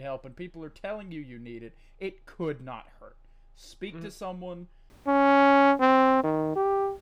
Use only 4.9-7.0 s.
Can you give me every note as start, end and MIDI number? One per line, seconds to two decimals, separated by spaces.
5.07 5.72 61
5.80 6.22 60
6.24 6.55 51
6.56 6.93 67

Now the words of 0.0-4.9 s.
help, and people are telling you you need it, it could not hurt. Speak to Mhm. someone.